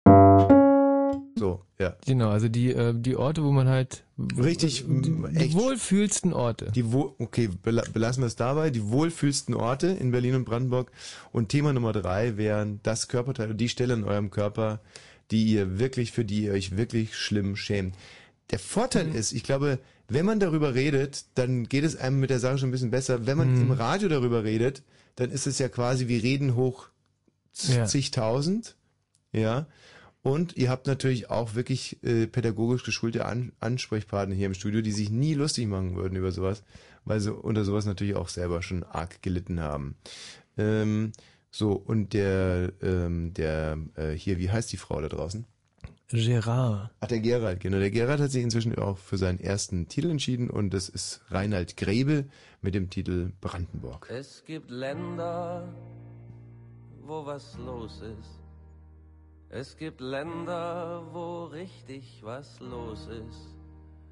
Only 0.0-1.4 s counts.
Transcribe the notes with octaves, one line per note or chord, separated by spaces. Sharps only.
G2
C#4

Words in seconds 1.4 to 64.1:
So, ja. Genau, also die, äh, die Orte, wo man halt Richtig, die, die wohlfühlsten Orte. Die wo okay, bela belassen wir es dabei. Die wohlfühlsten Orte in Berlin und Brandenburg. Und Thema Nummer drei wären das Körperteil, die Stelle in eurem Körper, die ihr wirklich, für die ihr euch wirklich schlimm schämt. Der Vorteil ist, ich glaube, wenn man darüber redet, dann geht es einem mit der Sache schon ein bisschen besser. Wenn man im Radio darüber redet, dann ist es ja quasi wie Reden hoch Ja. zigtausend. Ja. Und ihr habt natürlich auch wirklich äh, pädagogisch geschulte An Ansprechpartner hier im Studio, die sich nie lustig machen würden über sowas, weil sie unter sowas natürlich auch selber schon arg gelitten haben. Ähm, so, und der, ähm, der, äh, hier, wie heißt die Frau da draußen? Gerard. Ach, der Gerald, genau. Der Gerald hat sich inzwischen auch für seinen ersten Titel entschieden und das ist Reinhard Grebe mit dem Titel Brandenburg. Es gibt Länder, wo was los ist. Es gibt Länder, wo richtig was los ist.